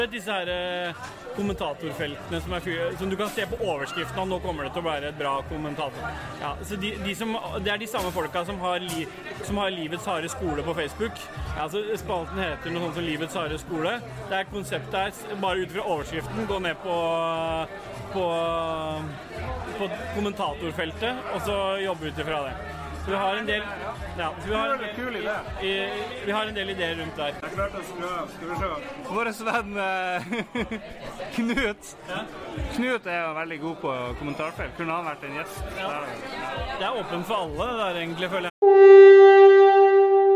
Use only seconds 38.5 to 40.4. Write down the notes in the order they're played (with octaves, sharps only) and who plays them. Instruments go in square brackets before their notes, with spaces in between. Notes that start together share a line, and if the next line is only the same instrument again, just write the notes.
[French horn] G4